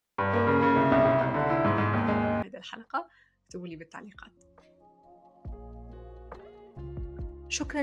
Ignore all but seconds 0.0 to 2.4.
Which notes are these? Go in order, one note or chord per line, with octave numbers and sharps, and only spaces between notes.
G2
A#3
C#3
C#3
C2
C2
C2
C2
D3
E4
G#2
G#2
D#2
G#3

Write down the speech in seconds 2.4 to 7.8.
هيدا الحلقة؟ اكتبوا لي بالتعليقات. شكرا